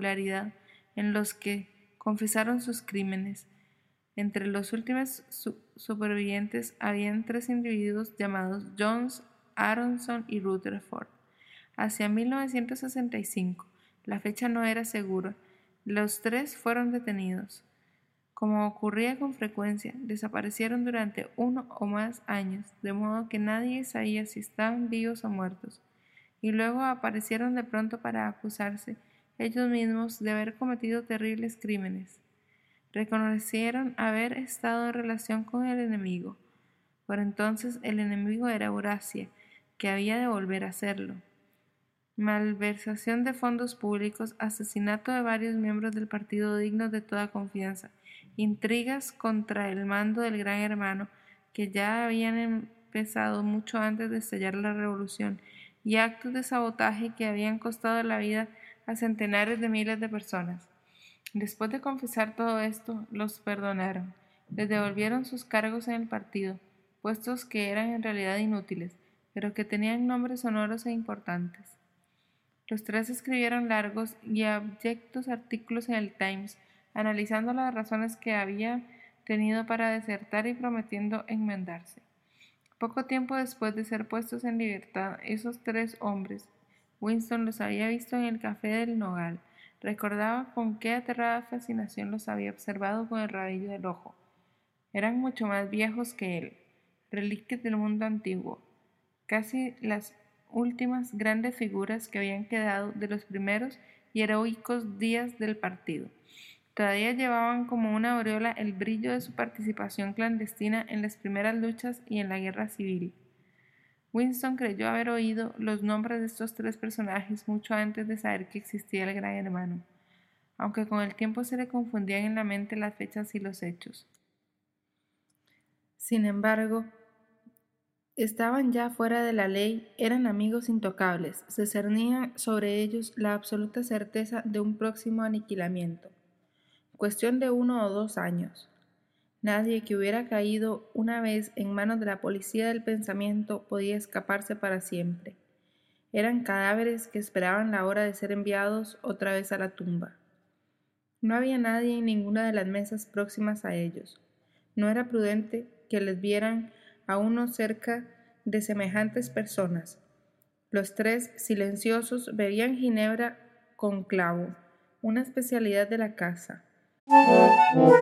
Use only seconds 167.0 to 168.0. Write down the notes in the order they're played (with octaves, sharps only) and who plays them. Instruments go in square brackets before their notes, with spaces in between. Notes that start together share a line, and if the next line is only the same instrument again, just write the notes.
[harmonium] C#4 [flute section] A5
[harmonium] F#3 A3 B3
F#5
D#3 E3 C4
[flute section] A#4 B4